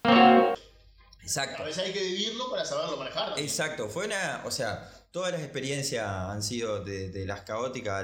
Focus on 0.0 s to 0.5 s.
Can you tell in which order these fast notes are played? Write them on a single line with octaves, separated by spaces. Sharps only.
A#3 C4 C#5 F#4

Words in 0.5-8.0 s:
A Exacto. veces hay que vivirlo para saberlo manejar. también. Exacto, fue una, o sea, todas las experiencias han sido de, de las caóticas a